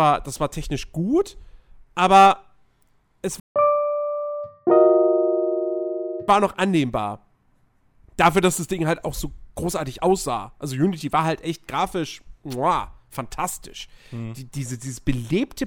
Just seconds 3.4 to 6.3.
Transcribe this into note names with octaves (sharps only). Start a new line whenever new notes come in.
D5 D6
F4 F#4 A#4 D#5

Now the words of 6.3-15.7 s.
war noch annehmbar. Dafür, dass das Ding halt auch so großartig aussah. Also Unity war halt echt grafisch muah, fantastisch. Die, diese, dieses belebte